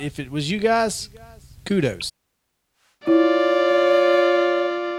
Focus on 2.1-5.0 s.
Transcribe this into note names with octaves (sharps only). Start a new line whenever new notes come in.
E4 F4 C#5 D5